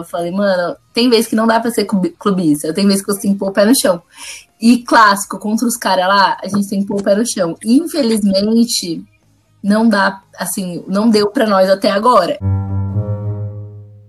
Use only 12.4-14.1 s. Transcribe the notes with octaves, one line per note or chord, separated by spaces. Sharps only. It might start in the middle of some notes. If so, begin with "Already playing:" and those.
Already playing: G2
G#2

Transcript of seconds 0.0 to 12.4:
Eu falei, mano, tem vezes que não dá para ser clubista, tem vezes que você tem que pôr o pé no chão. E clássico, contra os caras lá, a gente tem que pôr o pé no chão. Infelizmente, não dá, assim, não deu para nós até agora.